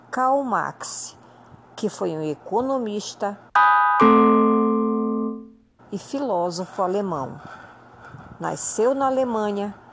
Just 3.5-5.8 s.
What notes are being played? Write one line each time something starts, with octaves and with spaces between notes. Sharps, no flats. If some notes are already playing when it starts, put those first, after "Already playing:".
G#5 B5 D#6 F#6 G6
A3 C4 A4 C6 D6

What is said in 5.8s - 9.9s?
e filósofo alemão. Nasceu na Alemanha